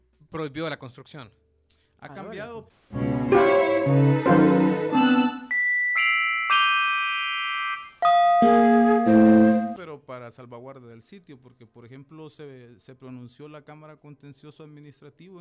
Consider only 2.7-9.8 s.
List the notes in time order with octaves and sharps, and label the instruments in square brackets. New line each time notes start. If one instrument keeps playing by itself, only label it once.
[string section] C#2 B2 C#4
[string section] E4 C5 C#5 [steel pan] F4 G4
[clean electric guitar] C#3 [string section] D#4 A4 B4
[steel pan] D#3 F4 C5 [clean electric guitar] F#3 C#4
[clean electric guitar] B3 C4 D4 [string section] A5 E6 F#6
[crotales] B6
E6 C7 D7 F7 F#7
D6 G6 D#7 F7 G7
[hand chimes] F5 D#6
[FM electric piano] A#3 [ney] G#4
[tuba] A2 [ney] C5